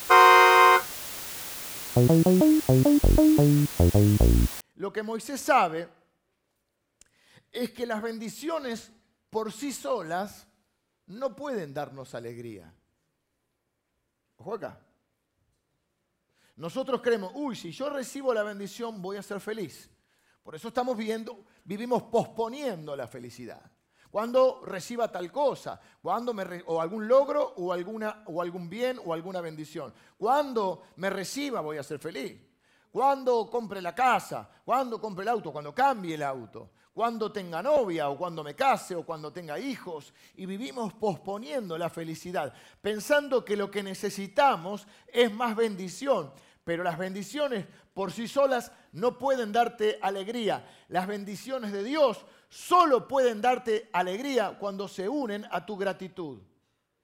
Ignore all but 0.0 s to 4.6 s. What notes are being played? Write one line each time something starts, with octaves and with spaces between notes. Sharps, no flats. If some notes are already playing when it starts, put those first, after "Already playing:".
F#4 A#4 C5 F#5 C6 D#6
B2
E3
F#3
D#4
C3
D4
F#1
D#4
D3
F2
G#2
A#1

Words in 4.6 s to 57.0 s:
lo que Moisés sabe es que las bendiciones por sí solas no pueden darnos alegría. Ojo acá. Nosotros creemos, uy, si yo recibo la bendición voy a ser feliz. Por eso estamos viendo, vivimos posponiendo la felicidad. Cuando reciba tal cosa, cuando o algún logro o, alguna, o algún bien o alguna bendición. Cuando me reciba voy a ser feliz. Cuando compre la casa, cuando compre el auto, cuando cambie el auto, cuando tenga novia o cuando me case o cuando tenga hijos. Y vivimos posponiendo la felicidad, pensando que lo que necesitamos es más bendición. Pero las bendiciones por sí solas no pueden darte alegría. Las bendiciones de Dios solo pueden darte alegría cuando se unen a tu gratitud.